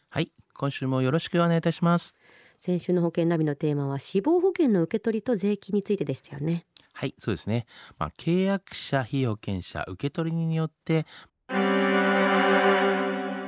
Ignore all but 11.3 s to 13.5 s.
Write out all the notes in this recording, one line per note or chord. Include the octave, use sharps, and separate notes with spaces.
G3 C4 C#4 D5 F#5